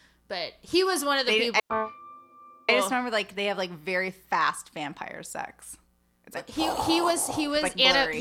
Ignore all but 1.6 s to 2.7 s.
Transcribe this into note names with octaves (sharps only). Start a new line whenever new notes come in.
A3 D6